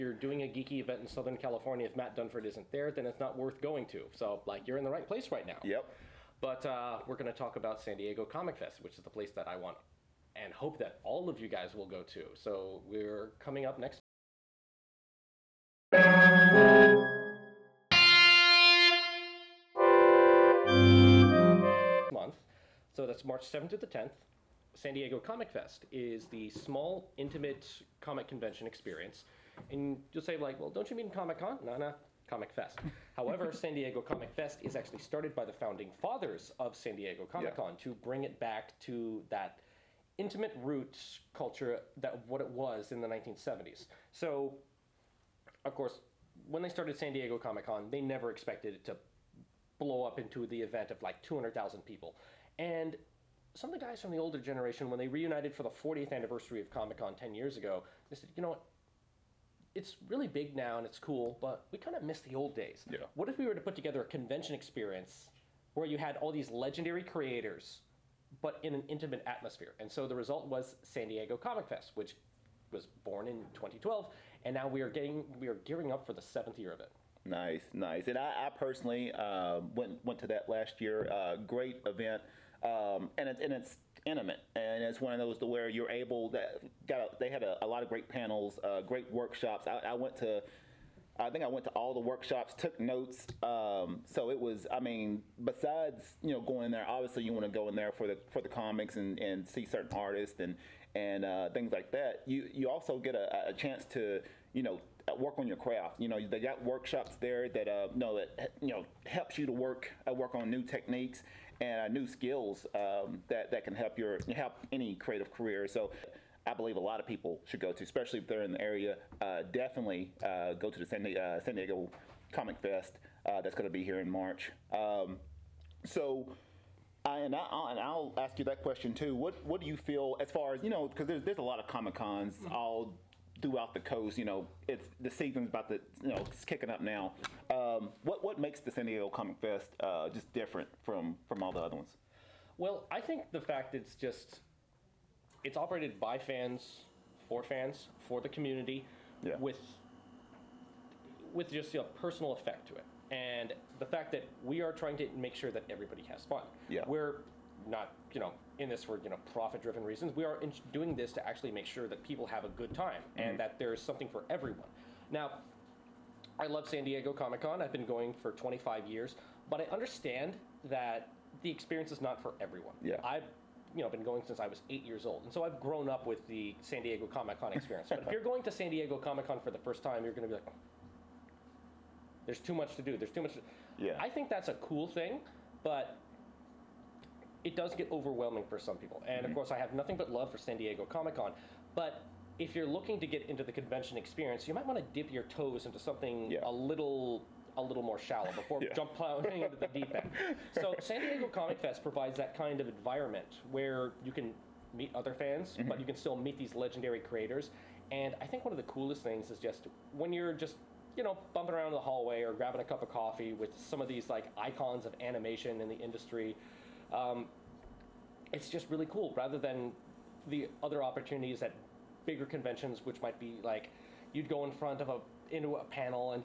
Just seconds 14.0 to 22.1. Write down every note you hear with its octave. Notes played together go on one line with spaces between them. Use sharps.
F3 F#3 C#5 G#6
C3 G3 G#3
F4
F4 G4 B4 C5 D5
G2 C4 F4 D6 G6
F3 G3 D#5
C5 D5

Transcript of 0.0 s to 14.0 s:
you're doing a geeky event in Southern California, if Matt Dunford isn't there, then it's not worth going to. So like, you're in the right place right now. Yep. But uh, we're going to talk about San Diego Comic Fest, which is the place that I want and hope that all of you guys will go to. So we're coming up next